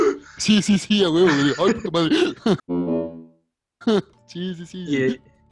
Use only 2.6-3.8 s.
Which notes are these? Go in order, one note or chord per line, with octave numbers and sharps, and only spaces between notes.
F2
E2